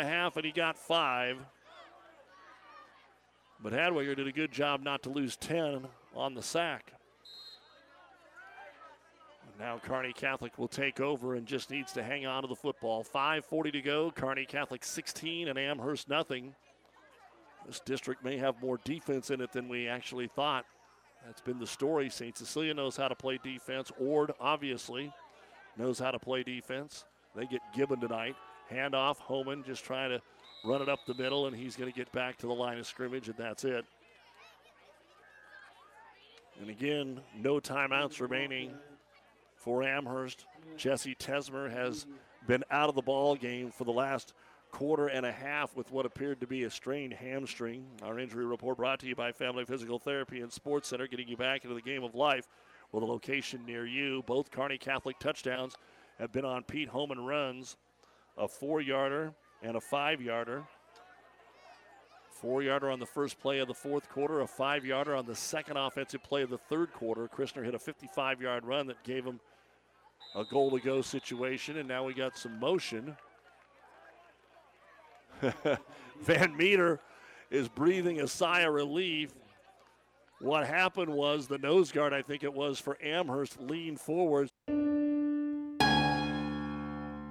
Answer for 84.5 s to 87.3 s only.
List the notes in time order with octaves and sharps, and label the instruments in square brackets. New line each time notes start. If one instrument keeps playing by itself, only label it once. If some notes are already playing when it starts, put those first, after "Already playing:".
[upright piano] D4
[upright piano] D2 [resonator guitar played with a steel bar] G#5